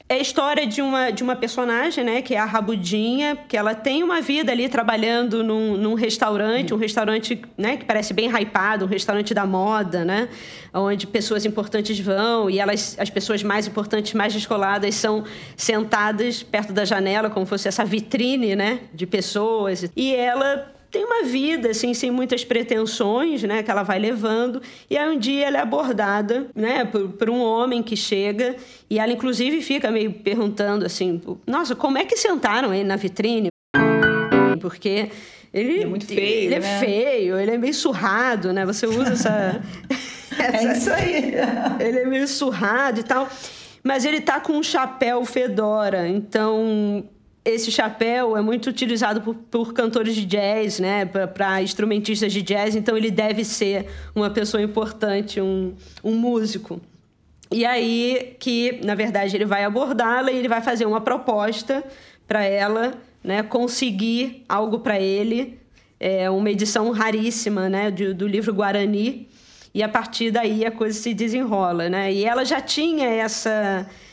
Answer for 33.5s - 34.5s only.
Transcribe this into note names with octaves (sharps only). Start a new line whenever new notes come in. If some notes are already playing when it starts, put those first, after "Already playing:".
C#3 E3 A3 G6
F#6
C#3 G3 B3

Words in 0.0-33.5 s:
é a história de uma, de uma personagem, né? Que é a Rabudinha, que ela tem uma vida ali trabalhando num, num restaurante, um restaurante né, que parece bem hypado, um restaurante da moda, né? Onde pessoas importantes vão e elas, as pessoas mais importantes, mais descoladas, são sentadas perto da janela, como fosse essa vitrine, né? De pessoas. E ela tem uma vida, assim, sem muitas pretensões, né? Que ela vai levando. E aí um dia ela é abordada, né? Por, por um homem que chega. E ela, inclusive, fica meio perguntando assim... Nossa, como é que sentaram ele na vitrine?